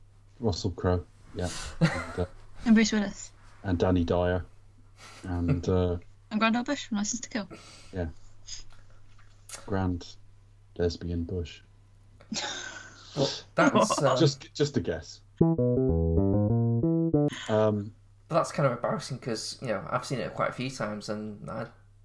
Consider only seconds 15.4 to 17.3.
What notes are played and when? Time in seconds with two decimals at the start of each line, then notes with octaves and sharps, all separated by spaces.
15.41 E3
15.58 B2
15.77 C3
15.89 E2
16.17 G2
16.33 G#2
16.50 A#2
16.83 E3
17.14 D3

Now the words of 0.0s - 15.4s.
Russell Crowe, yeah, and, uh, And Bruce Willis. and Danny Dyer, and uh, And Grand L. Bush from License to Kill. Yeah, Grand Lesbian Bush. But that's uh, Just just a guess.